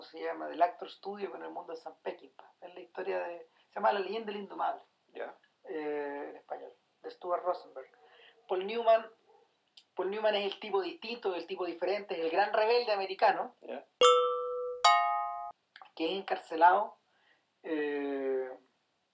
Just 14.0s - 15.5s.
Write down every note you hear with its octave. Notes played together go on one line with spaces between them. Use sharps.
B4 D6 E6
F5 G#5 C6 D#6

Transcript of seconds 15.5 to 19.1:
que es encarcelado, eh,